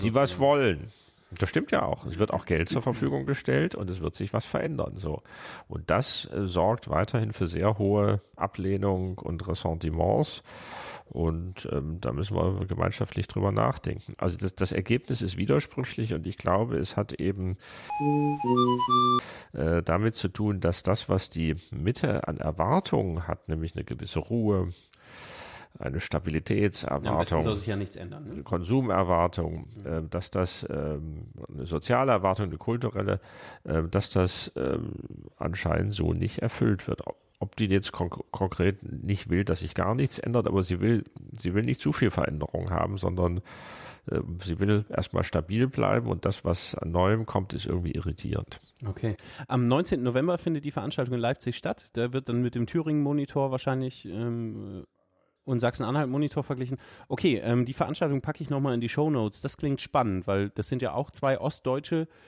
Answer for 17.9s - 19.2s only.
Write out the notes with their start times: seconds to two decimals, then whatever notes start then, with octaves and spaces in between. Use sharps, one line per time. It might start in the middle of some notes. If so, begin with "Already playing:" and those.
Already playing: G#5
18.00 D3
18.38 G#5
18.44 B2 A#5
18.55 D6
18.66 B5
18.78 B5
18.88 B2 D6